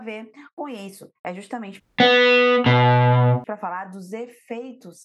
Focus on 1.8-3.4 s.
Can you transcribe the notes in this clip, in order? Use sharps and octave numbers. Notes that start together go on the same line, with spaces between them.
B3
B2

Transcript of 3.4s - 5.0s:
para falar dos efeitos